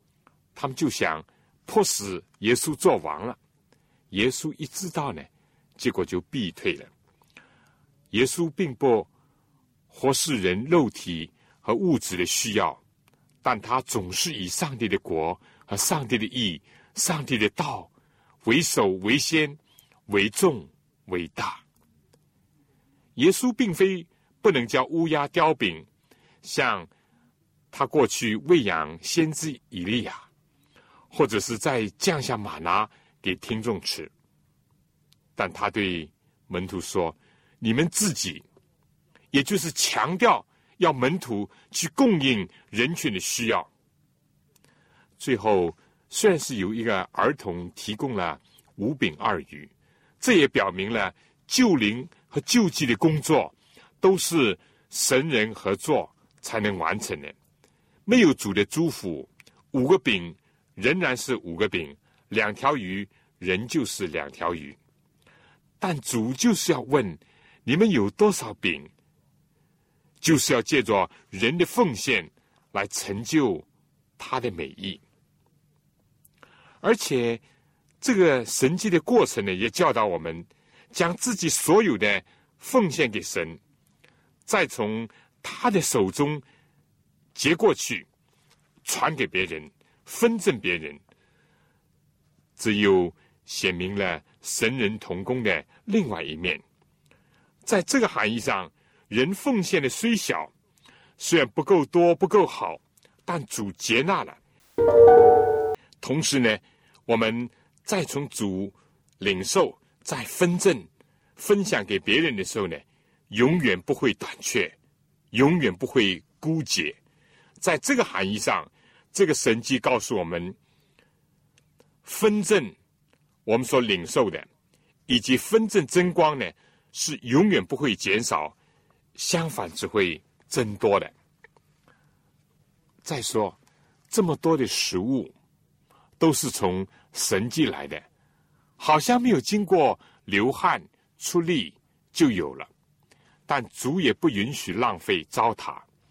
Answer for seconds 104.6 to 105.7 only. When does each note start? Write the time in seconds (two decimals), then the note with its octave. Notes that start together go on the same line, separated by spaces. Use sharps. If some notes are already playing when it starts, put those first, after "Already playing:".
104.78 A#4
104.88 D5
104.98 A#4
105.07 F#5
105.17 A4